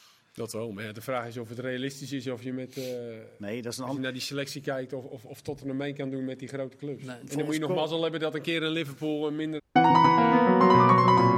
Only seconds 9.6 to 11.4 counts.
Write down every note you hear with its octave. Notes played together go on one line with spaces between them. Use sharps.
E3 F#5
A#5
E3 B5
E3 B5
A#3
B3
F#3
F#3 C6
B2 B5
D6
F#3 C#6
C6
F#3 B5
A#2 B5